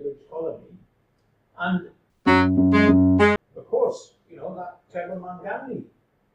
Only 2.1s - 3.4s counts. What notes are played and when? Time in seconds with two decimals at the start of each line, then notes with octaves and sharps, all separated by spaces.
2.26 F#2 F#3
2.57 F#2
2.73 G#3
2.88 F#2
3.19 G#3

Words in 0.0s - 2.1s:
British colony, and